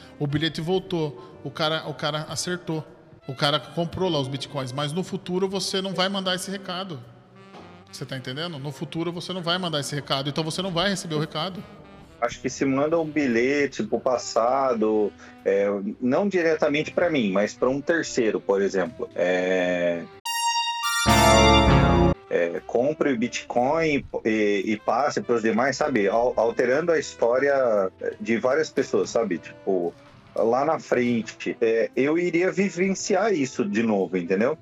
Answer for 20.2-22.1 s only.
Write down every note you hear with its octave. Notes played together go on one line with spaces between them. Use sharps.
A#5
D6 F6 A#6
C#2 A2 A3 F5 A#5 D6
A#1 F2 C#3